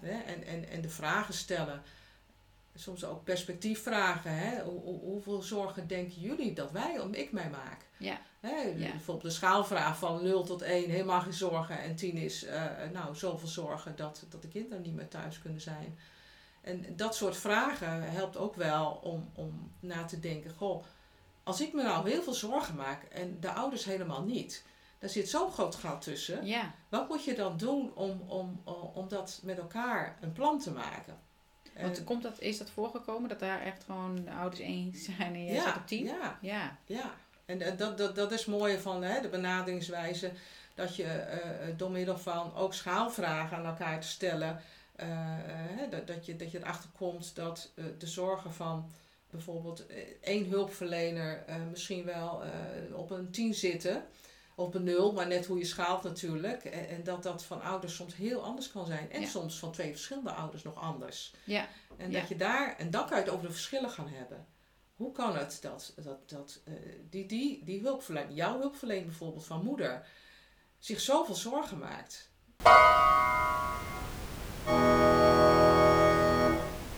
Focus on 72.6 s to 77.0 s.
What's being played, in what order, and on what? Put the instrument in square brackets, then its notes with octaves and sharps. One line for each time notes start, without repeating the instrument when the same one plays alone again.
[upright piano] D#5 F5 F#5 B5 C#6 D#6
[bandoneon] E2 B2 E3 D#5 C#6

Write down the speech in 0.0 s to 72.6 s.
Hè? En, en, en de vragen stellen. Soms ook perspectiefvragen. Hè? Hoe, hoeveel zorgen denken jullie dat wij, om ik mij maak? Ja. Hè? Ja. Bijvoorbeeld de schaalvraag van 0 tot 1, helemaal geen zorgen. En 10 is uh, nou, zoveel zorgen dat, dat de kinderen niet meer thuis kunnen zijn. En dat soort vragen helpt ook wel om, om na te denken. Goh, als ik me nou heel veel zorgen maak en de ouders helemaal niet daar zit zo'n groot gat tussen. Ja. Wat moet je dan doen om, om, om dat met elkaar een plan te maken? Want komt dat, is dat voorgekomen dat daar echt gewoon de ouders eens zijn en jij ja, zit op tien? Ja, ja. ja. En dat, dat, dat is mooi van hè, de benaderingswijze. Dat je uh, door middel van ook schaalvragen aan elkaar te stellen. Uh, dat, dat, je, dat je erachter komt dat uh, de zorgen van bijvoorbeeld één hulpverlener misschien wel op een tien zitten op een nul, maar net hoe je schaalt natuurlijk. En, en, dat dat van ouders soms heel anders kan zijn. En Ja. soms van twee verschillende ouders nog anders. Ja. En Ja. dat je daar, en dan kan je het over de verschillen gaan hebben. Hoe kan het dat, dat, dat eh, die, die, die hulpverlener, jouw hulpverlener bijvoorbeeld van moeder, zich zoveel zorgen maakt?